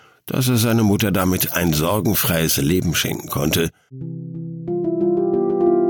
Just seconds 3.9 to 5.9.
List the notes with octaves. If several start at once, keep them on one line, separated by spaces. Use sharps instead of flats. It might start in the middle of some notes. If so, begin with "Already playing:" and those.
Already playing: C3
E3
E3
G3 F4
E4
G3 F4
G4
B3 G4
G4
F4
B3 E4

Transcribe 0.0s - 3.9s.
dass er seine Mutter damit ein sorgenfreies Leben schenken konnte,